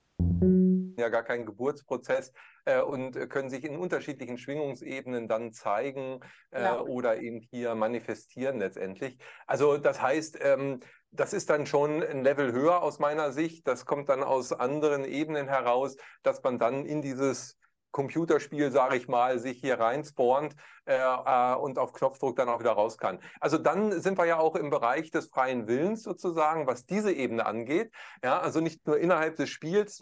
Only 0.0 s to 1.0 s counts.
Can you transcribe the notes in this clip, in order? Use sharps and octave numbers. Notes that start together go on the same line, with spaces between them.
F2
F2
F#3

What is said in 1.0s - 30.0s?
ja gar keinen Geburtsprozess äh, und können sich in unterschiedlichen Schwingungsebenen dann zeigen äh, ja. oder eben hier manifestieren letztendlich. Also das heißt, ähm, das ist dann schon ein Level höher aus meiner Sicht. Das kommt dann aus anderen Ebenen heraus, dass man dann in dieses Computerspiel, sage ich mal, sich hier reinspawnt äh, äh, und auf Knopfdruck dann auch wieder raus kann. Also dann sind wir ja auch im Bereich des freien Willens sozusagen, was diese Ebene angeht. Ja, also nicht nur innerhalb des Spiels